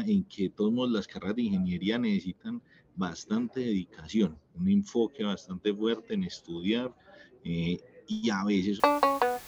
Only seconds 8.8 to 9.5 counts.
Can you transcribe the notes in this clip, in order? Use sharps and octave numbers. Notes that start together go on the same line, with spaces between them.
D4
C#4
B3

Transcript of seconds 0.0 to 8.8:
en que todas las carreras de ingeniería necesitan bastante dedicación, un enfoque bastante fuerte en estudiar eh, y a veces